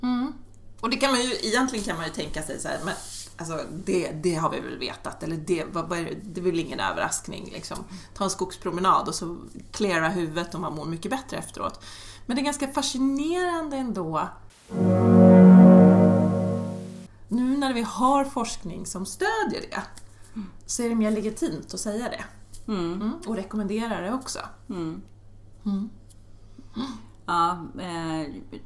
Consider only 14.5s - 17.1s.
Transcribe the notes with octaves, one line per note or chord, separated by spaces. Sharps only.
G#2 D#3 F#3 A#3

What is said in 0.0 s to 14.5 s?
Mm. Och det kan man ju, egentligen kan man ju tänka sig så här, men alltså det, det har vi väl vetat, eller det, vad, vad är det, är väl ingen överraskning liksom. Ta en skogspromenad och så cleara huvudet och man mår mycket bättre efteråt. Men det är ganska fascinerande ändå,